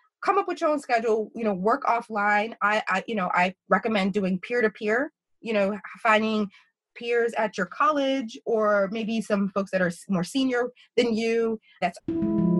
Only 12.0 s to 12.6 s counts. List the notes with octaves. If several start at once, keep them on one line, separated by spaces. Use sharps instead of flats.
E4
G#3
F3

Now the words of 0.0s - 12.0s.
come up with your own schedule you know work offline. I i you know i recommend doing peer to peer you know finding peers at your college or maybe some folks that are more senior than you that's